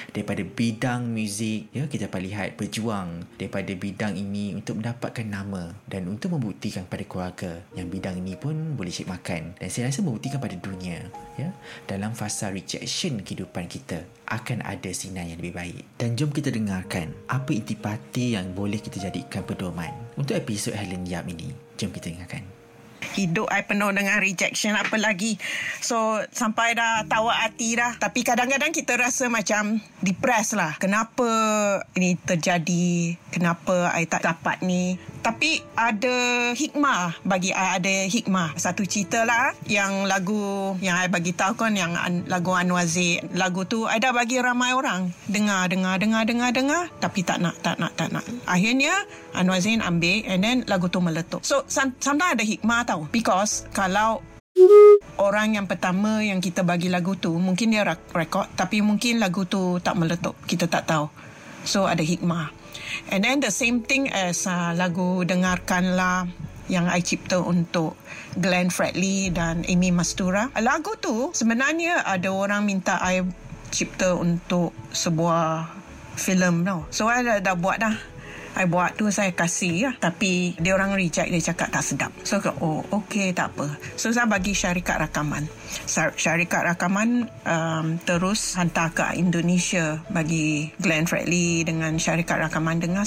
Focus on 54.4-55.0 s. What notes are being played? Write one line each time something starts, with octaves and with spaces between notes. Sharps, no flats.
F#4
G#4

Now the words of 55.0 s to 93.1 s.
orang yang pertama yang kita bagi lagu tu mungkin dia rekod tapi mungkin lagu tu tak meletup. Kita tak tahu. So ada hikmah and then the same thing as uh, lagu dengarkanlah yang I cipta untuk Glenn Fredly dan Amy Mastura. Lagu tu sebenarnya ada orang minta I cipta untuk sebuah filem tau. So I dah, dah buat dah. I buat tu saya kasih lah. Tapi dia orang reject dia cakap tak sedap. So oh okay tak apa. So saya bagi syarikat rakaman. Syarikat rakaman um, terus hantar ke Indonesia bagi Glenn Fredly dengan syarikat rakaman dengar.